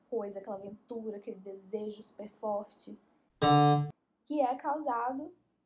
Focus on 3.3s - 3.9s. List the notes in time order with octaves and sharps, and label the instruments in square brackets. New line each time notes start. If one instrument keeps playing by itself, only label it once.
[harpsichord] D3